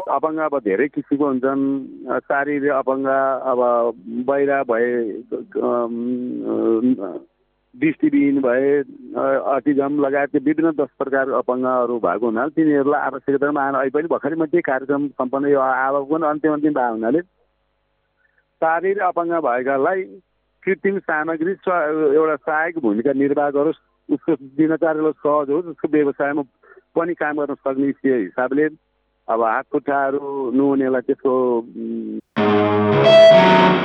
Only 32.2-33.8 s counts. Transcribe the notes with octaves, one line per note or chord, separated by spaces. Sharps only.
G#2
C#2
E5
D#2 F#3